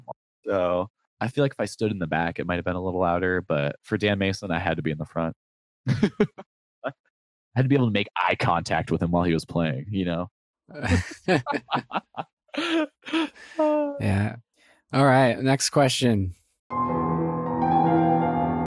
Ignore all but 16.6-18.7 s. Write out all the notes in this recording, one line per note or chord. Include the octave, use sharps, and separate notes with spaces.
E1 C6
E2
E3
E1
E1 A#5
E2 G5
G#5
E3 F5
G5
E1
E1 F5
E2